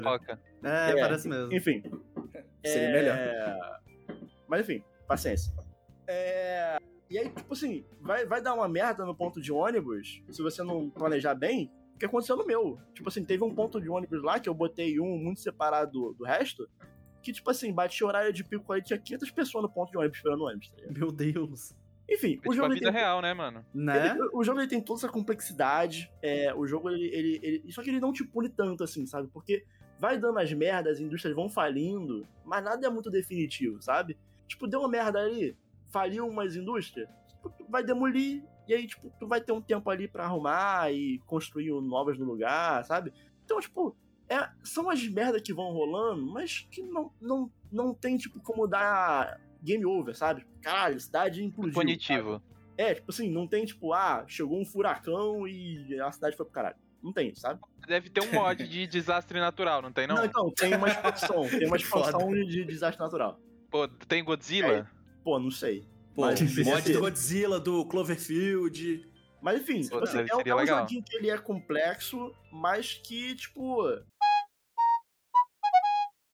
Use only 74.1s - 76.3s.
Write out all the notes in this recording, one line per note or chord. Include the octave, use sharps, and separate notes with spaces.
G#5
A#5
B5
G#5
F#5
G#5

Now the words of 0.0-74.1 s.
pipoca. É, É. parece mesmo. Enfim. Seria é, melhor. Mas enfim, paciência. É, E aí, tipo assim, vai, vai dar uma merda no ponto de ônibus, se você não planejar bem, o que aconteceu no meu. Tipo assim, teve um ponto de ônibus lá que eu botei um muito separado do, do resto, que, tipo assim, batia horário de pico aí, tinha 500 pessoas no ponto de ônibus esperando o ônibus, tá ligado? Meu Deus. Enfim, É o tipo a jogo ele vida tem, real, né, mano? Né? ele- o jogo ele tem toda essa complexidade, é, o jogo ele, ele, ele- Só que ele não te pune tanto assim, sabe? Porque vai dando as merdas, as indústrias vão falindo, mas nada é muito definitivo, sabe? Tipo, deu uma merda ali, faliu umas indústrias, tipo, tu vai demolir, e aí, tipo, tu vai ter um tempo ali pra arrumar e construir novas no lugar, sabe? Então, tipo, é, são as merdas que vão rolando, mas que não, não, não tem, tipo, como dar game over, sabe? Caralho, cidade implodiu. sabe? Punitivo. É, tipo assim, não tem tipo, ah, chegou um furacão e a cidade foi pro caralho. Não tem sabe? Deve ter um mod de desastre natural, não tem, não? Não, então, tem uma expansão, tem uma expansão de, de desastre natural. Pô, tem Godzilla? Pô, não sei. Pô, Mas mod do Godzilla, do Cloverfield. Mas enfim, tipo Pô, assim, deve- é, um- é um legal. joguinho que ele é complexo, mas que, tipo,